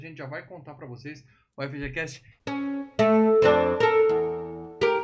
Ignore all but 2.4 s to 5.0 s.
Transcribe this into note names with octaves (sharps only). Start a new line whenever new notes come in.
C#4
A3
F2 C4 D4
A4 A#4
E2
G4 A#4